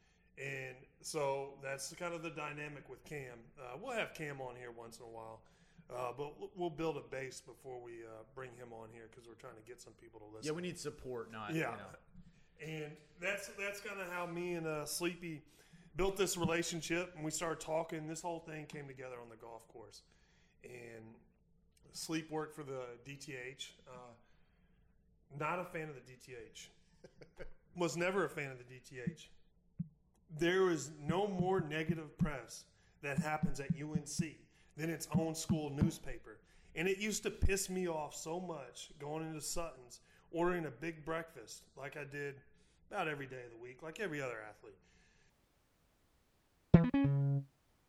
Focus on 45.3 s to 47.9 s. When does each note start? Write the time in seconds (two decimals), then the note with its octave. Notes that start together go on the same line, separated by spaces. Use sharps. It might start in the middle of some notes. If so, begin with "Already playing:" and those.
46.74 E3
46.84 B3
46.94 C#4
47.04 C#3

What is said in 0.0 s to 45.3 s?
And so that's kind of the dynamic with Cam. Uh, we'll have Cam on here once in a while, uh, but we'll build a base before we uh, bring him on here because we're trying to get some people to listen. Yeah, we need support, not Yeah, You know. and that's that's kind of how me and uh, Sleepy built this relationship, and we started talking. This whole thing came together on the golf course, and Sleep worked for the DTH. Uh, not a fan of the DTH. Was never a fan of the DTH. There is no more negative press that happens at UNC than its own school newspaper. And it used to piss me off so much going into Sutton's, ordering a big breakfast like I did about every day of the week, like every other athlete.